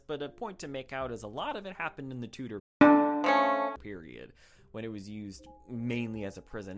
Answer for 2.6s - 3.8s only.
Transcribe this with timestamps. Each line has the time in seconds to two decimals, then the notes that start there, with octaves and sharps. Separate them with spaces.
2.81 D3 D4
3.24 F3 A3 C#4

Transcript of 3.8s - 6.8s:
period when it was used mainly as a prison.